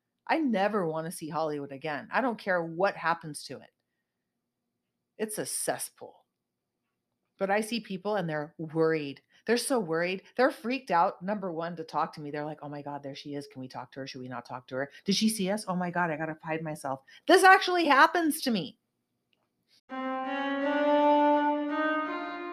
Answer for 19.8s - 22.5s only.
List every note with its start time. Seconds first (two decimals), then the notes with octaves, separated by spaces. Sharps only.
19.90 C4
20.26 C#4
20.62 D4
21.70 D#4
22.06 F4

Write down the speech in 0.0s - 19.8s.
I never want to see Hollywood again. I don't care what happens to it. It's a cesspool. But I see people and they're worried. They're so worried. They're freaked out. Number one, to talk to me. They're like, oh my God, there she is. Can we talk to her? Should we not talk to her? Did she see us? Oh my God, I got to hide myself. This actually happens to me.